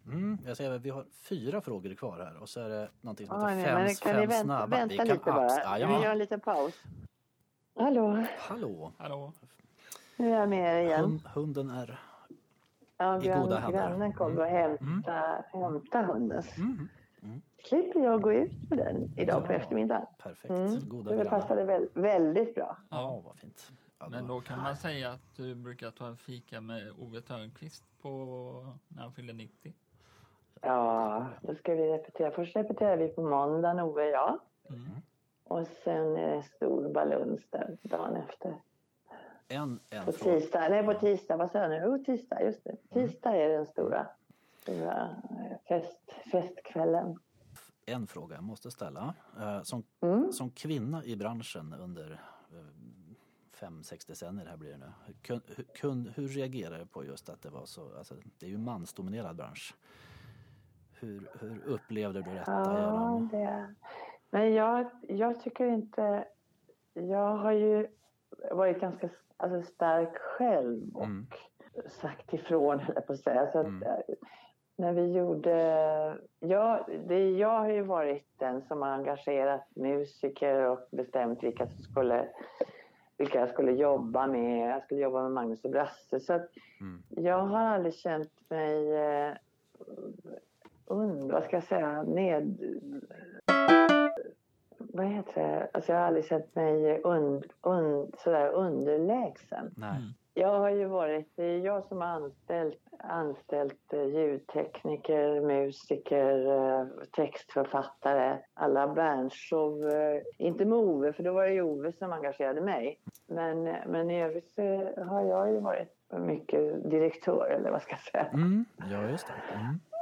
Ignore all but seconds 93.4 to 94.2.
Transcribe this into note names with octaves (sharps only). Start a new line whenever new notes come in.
C#4 E5
E4 G4 B4
D4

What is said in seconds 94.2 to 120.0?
Vad heter det? Alltså jag har aldrig känt mig und, und, sådär underlägsen. Nej. Jag har ju varit, det är jag som har anställt, anställt eh, ljudtekniker, musiker, eh, textförfattare, alla branschshow. eh, Inte med Ove, för då var det ju Ove som engagerade mig. Men, men i övrigt så har jag ju varit mycket direktör, eller vad ska jag säga. Mm. Ja, just det. Mm.